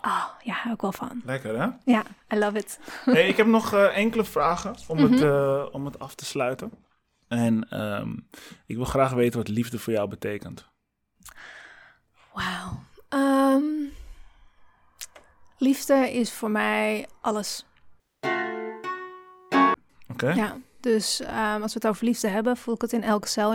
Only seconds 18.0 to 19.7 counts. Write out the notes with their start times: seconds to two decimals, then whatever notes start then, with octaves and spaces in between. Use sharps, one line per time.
18.23 A3 F4 F#4
18.84 F#4
19.52 F#3 G3 A3 A#3 C#4 F#4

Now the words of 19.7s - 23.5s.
Oké? Ja, dus ehm, als we het over liefde hebben, voel ik het in elke cel